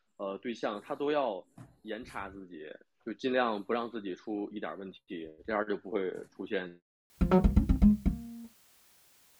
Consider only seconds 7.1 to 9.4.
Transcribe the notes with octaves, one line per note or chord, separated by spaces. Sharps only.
F3
F#3
A#3
C#4
C4
G#3
A#3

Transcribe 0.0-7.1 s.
呃对象，他都要严查自己，就尽量不让自己出一点问题，这样就不会出现